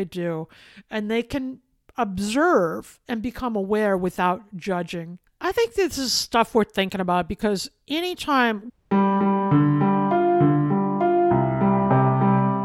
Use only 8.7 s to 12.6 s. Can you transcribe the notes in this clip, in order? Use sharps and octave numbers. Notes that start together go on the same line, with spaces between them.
G3
G3
D3
G3
F4
D3
G3
F4
C2
G3
C3
G3